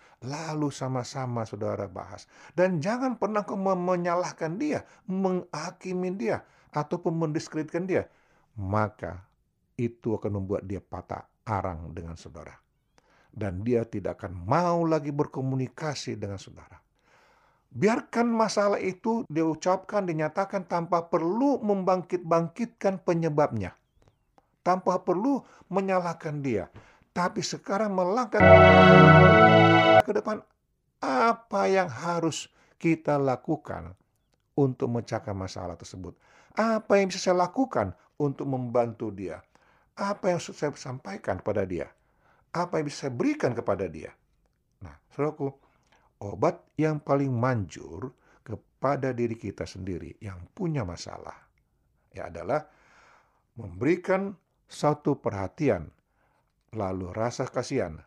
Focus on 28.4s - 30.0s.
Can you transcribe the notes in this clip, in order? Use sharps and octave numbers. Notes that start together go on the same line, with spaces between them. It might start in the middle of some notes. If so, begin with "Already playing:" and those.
Already playing: F#2 D#3 F#3 E5 F#5
A2 E3 E5 F#5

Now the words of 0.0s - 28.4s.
Lalu sama-sama saudara bahas. Dan jangan pernah kau menyalahkan dia, menghakimi dia, ataupun mendiskreditkan dia. Maka itu akan membuat dia patah arang dengan saudara dan dia tidak akan mau lagi berkomunikasi dengan saudara. Biarkan masalah itu diucapkan, dinyatakan tanpa perlu membangkit-bangkitkan penyebabnya. Tanpa perlu menyalahkan dia. Tapi sekarang melangkah